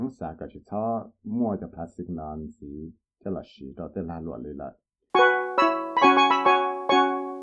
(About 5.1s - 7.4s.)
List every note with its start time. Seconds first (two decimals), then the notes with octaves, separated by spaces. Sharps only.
5.15 F#4 B4 G#5 C#6
5.58 E4 C#5 B5 E6
5.97 B5
6.02 C#4 F#4 C#5 G#5 C#6
6.17 G#5 C#6
6.30 B5 E6
6.45 F#4 C#5 G#5 C#6
6.89 C#4 F#4 C#5 G#5 C#6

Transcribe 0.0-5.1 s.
mua cho plastic non gì? Cho là sĩ đó để la lụa lại